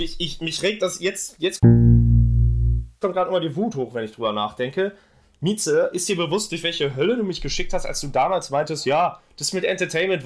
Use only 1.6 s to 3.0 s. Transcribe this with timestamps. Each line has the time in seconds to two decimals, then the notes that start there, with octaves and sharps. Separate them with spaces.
1.63 A#1 A#2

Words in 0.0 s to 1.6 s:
ich, ich mich regt das jetzt, jetzt